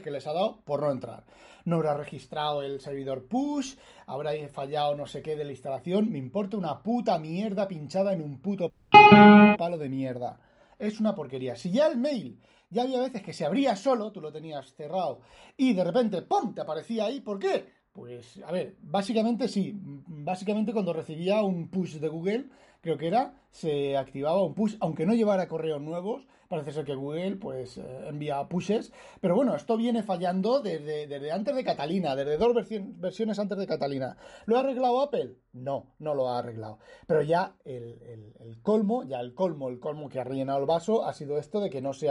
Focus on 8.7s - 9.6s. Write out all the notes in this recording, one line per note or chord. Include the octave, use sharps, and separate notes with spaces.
G#4
G#3